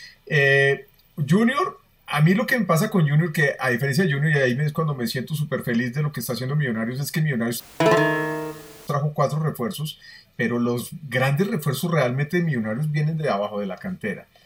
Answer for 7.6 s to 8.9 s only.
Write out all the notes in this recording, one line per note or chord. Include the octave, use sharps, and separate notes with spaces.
E3
A3
F3
D#3